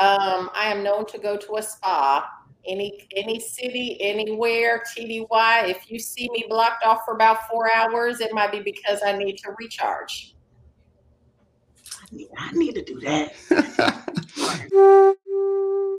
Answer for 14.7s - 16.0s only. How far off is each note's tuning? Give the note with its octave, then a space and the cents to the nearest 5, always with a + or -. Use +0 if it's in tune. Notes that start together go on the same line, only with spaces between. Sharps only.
G4 -10
G4 +5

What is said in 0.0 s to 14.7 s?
Um, I am known to go to a spa. Any any city, anywhere, TDY. If you see me blocked off for about four hours, it might be because I need to recharge. I need, I need to do that.